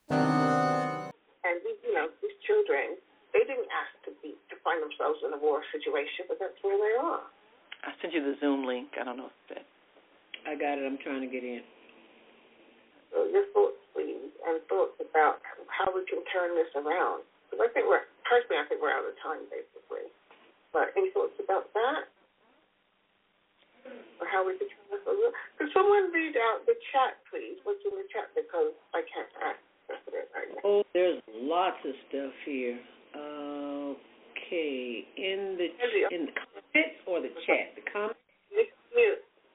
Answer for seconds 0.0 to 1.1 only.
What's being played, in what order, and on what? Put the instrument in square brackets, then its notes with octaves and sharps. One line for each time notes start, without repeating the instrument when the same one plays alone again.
[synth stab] C3 D#3 F#3 [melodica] B3 C4 F#5 [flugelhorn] D4